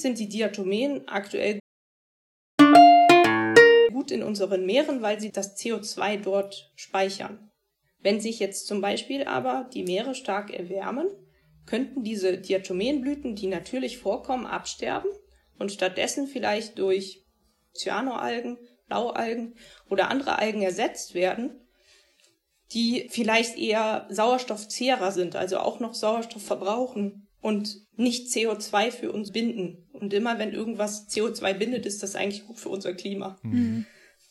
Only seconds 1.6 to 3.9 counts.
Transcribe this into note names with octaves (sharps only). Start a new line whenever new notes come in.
D4
F5
F4
A2
A#4